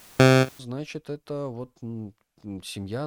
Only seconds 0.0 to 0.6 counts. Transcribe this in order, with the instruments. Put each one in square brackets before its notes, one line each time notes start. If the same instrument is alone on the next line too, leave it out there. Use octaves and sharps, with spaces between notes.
[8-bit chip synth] C3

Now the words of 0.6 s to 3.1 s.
значит, это вот семья